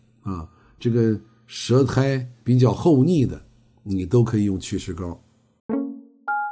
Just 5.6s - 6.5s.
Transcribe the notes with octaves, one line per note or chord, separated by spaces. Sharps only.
A3 A#3 C#4
G#5 F6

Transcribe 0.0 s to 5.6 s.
啊，这个舌苔比较厚腻的，你都可以用祛湿膏，